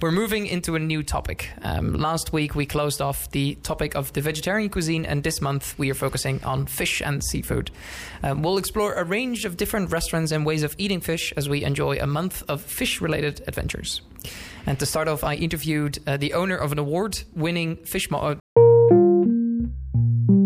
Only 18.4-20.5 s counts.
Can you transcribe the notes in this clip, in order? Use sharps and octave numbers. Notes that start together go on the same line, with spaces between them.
A#2 A#4
G3 F4
A#3
C2
A#2
G3